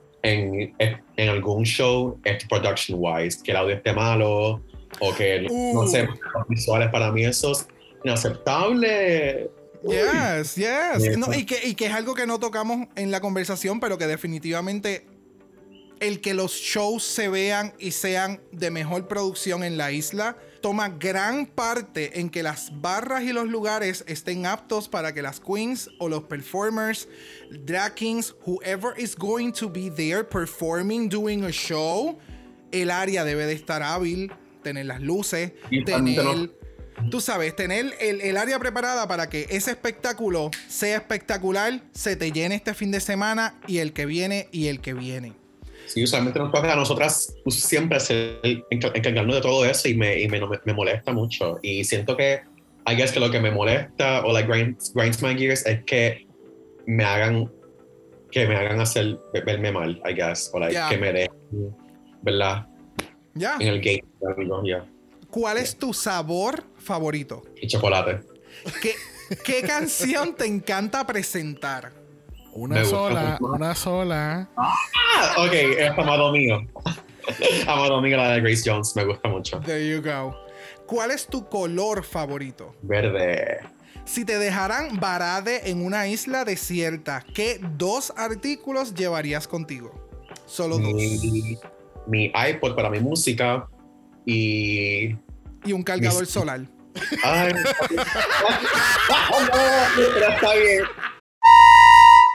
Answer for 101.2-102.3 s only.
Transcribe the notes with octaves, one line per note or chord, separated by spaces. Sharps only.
A#5 B5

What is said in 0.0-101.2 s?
en, en algún show es production wise, que el audio esté malo o que Uh. no sé, los visuales para mí eso es inaceptable. Yes, yes. No, y, que, y que es algo que no tocamos en la conversación, pero que definitivamente el que los shows se vean y sean de mejor producción en la isla toma gran parte en que las barras y los lugares estén aptos para que las queens o los performers, drag kings, whoever is going to be there performing, doing a show, el área debe de estar hábil, tener las luces, Y tener... Tú sabes, tener el, el área preparada para que ese espectáculo sea espectacular, se te llene este fin de semana y el que viene y el que viene. Sí, usualmente nos toca a nosotras siempre encargarnos de todo eso y me, y me, me, molesta mucho. Y siento que, I guess que lo que me molesta o like grinds, grinds my gears es que me hagan, que me hagan hacer, verme mal, I guess. O like que me dejen, ¿verdad? Ya. En el game, ya. ¿Cuál es tu sabor favorito? Y chocolate. ¿Qué, qué canción te encanta presentar? Una Me sola, una sola. Ah, ok, es amado mío. amado mío, la de Grace Jones, me gusta mucho. There you go. ¿Cuál es tu color favorito? Verde. Si te dejaran varade en una isla desierta, ¿qué dos artículos llevarías contigo? Solo dos. Mi, mi iPod para mi música y Y un cargador mis- solar. Ay, no, pero está bien.